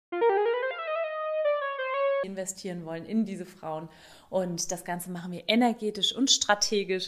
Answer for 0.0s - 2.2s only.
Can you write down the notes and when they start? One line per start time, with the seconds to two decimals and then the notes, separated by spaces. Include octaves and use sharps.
0.12 F4
0.21 A#4
0.29 G4
0.37 G#4
0.45 A#4
0.54 B4
0.62 C5
0.71 F5
0.78 E5
0.87 D#5
0.95 E5
1.04 D#5
1.45 D5
1.61 C#5
1.78 C5
1.94 C#5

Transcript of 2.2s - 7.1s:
investieren wollen in diese Frauen. Und das Ganze machen wir energetisch und strategisch.